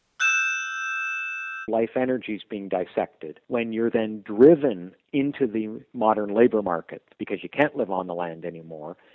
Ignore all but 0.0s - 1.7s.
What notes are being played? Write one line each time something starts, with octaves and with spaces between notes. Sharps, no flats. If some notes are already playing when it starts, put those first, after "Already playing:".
E6 F#6 G6 E7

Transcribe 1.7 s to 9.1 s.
life energies being dissected when you're then driven into the modern labor market because you can't live on the land anymore